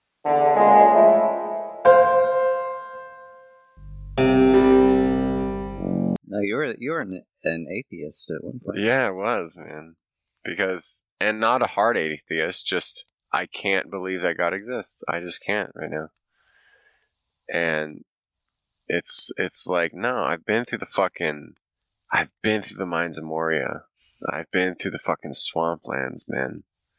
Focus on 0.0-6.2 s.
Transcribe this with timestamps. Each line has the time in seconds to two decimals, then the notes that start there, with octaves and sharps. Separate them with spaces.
0.25 E2 D3
0.55 C#2 A#2 G#3
0.92 A2 F3 G#3 A3 E4
1.85 C5 F5
3.77 G1
4.18 C2 C3
4.54 G3
5.77 F#1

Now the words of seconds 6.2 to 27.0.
No, you were you were an, an atheist at one point. Yeah, it was, man. Because, and not a hard atheist, just, I can't believe that God exists. I just can't right now. And it's, it's like, no, I've been through the fucking, I've been through the mines of Moria. I've been through the fucking swamplands, man.